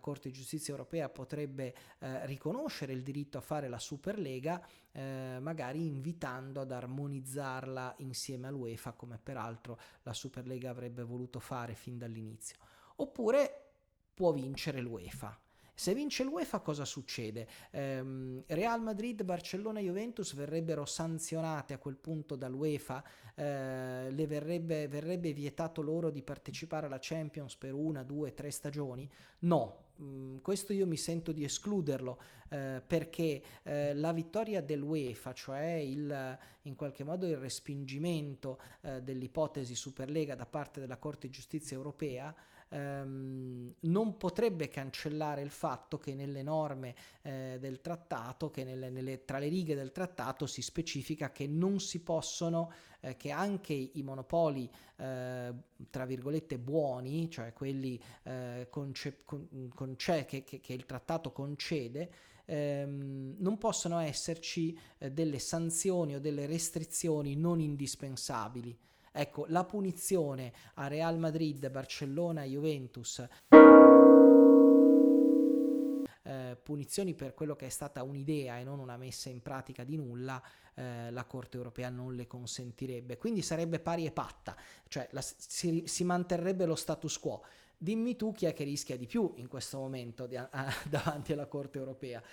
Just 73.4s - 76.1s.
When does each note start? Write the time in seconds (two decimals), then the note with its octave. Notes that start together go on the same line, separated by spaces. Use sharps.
73.52 B3 C#4 D#4 A#4 B4 C#5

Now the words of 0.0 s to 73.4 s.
Corte di Giustizia europea potrebbe eh, riconoscere il diritto a fare la Superlega, eh, magari invitando ad armonizzarla insieme all'UEFA, come peraltro la Superlega avrebbe voluto fare fin dall'inizio. Oppure può vincere l'UEFA. Se vince l'UEFA cosa succede? Eh, Real Madrid, Barcellona e Juventus verrebbero sanzionate a quel punto dall'UEFA, eh, verrebbe, verrebbe vietato loro di partecipare alla Champions per una, due, tre stagioni? No, mm, questo io mi sento di escluderlo eh, perché eh, la vittoria dell'UEFA, cioè il, in qualche modo il respingimento eh, dell'ipotesi Superlega da parte della Corte di Giustizia europea, ehm, non potrebbe cancellare il fatto che nelle norme eh, del trattato, che nelle, nelle, tra le righe del trattato si specifica che non si possono, eh, che anche i monopoli, eh, tra virgolette, buoni, cioè quelli eh, conce- con, conce- che, che, che il trattato concede, ehm, non possono esserci eh, delle sanzioni o delle restrizioni non indispensabili. Ecco, la punizione a Real Madrid, Barcellona, Juventus,